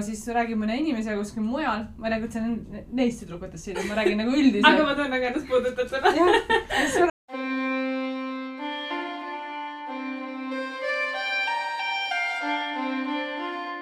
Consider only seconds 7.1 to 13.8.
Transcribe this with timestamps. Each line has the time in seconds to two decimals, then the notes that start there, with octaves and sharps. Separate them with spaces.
7.30 C4
8.59 D4
8.90 F4
9.23 D4
9.87 C4
10.19 C4
10.51 C5
10.83 D5
11.15 G5
11.47 A#5
11.79 G5
12.11 F5
12.43 D4
12.76 C4
13.08 D4
13.39 F4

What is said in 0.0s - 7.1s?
siis räägin mõne inimesega kuskil mujal, ma ei räägi üldse ne- neist tüdrukutest siin, ma räägin nagu üldiselt. aga ma tunnen ka ennast puudutatuna. jah, ja siis ma